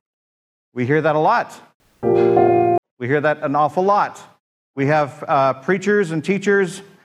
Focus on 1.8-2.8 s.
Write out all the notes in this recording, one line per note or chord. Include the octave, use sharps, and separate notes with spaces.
A#2 F3 A#3 G4
F4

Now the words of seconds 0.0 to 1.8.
We hear that a lot.